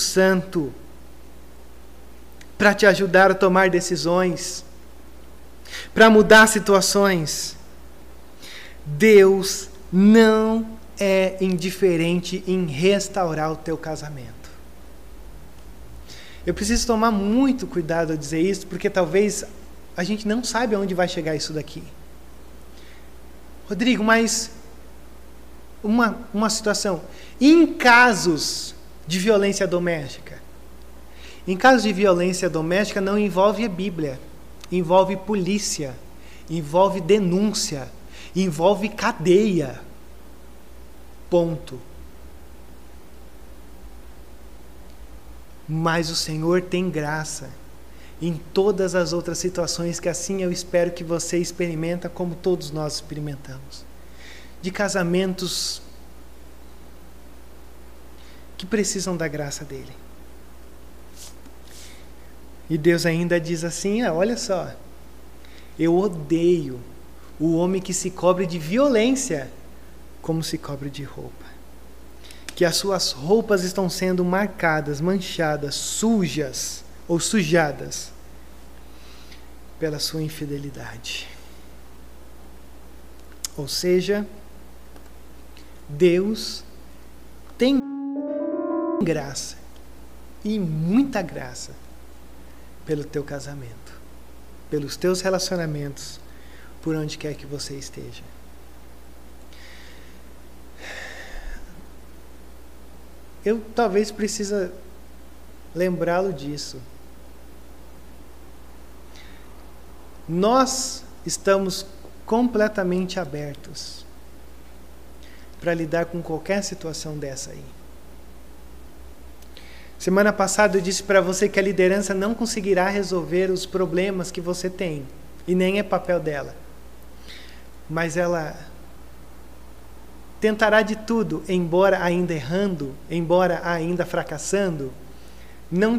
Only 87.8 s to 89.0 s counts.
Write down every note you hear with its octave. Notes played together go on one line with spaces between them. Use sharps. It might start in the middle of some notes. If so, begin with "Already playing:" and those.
Already playing: C#4
D4
D#4
E4
F4
E4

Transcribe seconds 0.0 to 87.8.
Santo para te ajudar a tomar decisões, para mudar situações. Deus não é indiferente em restaurar o teu casamento. Eu preciso tomar muito cuidado ao dizer isso, porque talvez a gente não saiba aonde vai chegar isso daqui. Rodrigo, mas uma, uma situação. Em casos de violência doméstica, em casos de violência doméstica não envolve a Bíblia, envolve polícia, envolve denúncia, envolve cadeia. Ponto. Mas o Senhor tem graça em todas as outras situações que assim eu espero que você experimenta como todos nós experimentamos. De casamentos que precisam da graça dele. E Deus ainda diz assim: ah, olha só, eu odeio o homem que se cobre de violência como se cobre de roupa que as suas roupas estão sendo marcadas, manchadas, sujas ou sujadas pela sua infidelidade. Ou seja, Deus tem